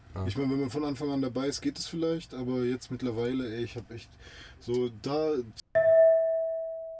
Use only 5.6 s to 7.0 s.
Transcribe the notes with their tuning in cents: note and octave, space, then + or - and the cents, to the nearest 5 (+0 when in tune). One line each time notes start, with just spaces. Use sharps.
E5 -20